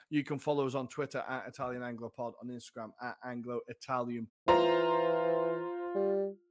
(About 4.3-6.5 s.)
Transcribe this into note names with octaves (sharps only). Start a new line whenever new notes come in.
E3 F4 C5 A#5
G3